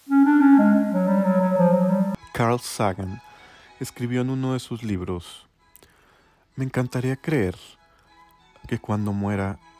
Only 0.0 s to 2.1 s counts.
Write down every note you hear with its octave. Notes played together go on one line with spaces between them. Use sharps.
C#4
D4
C#4
G#3
F#3
G3
F#3
F#3
F3
F#3
G3